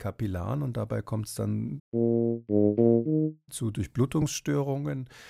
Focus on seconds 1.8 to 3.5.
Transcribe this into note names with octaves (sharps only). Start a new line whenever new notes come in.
A#2
G#2
A#2
D#3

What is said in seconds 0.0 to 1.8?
Kapillaren und dabei kommt es dann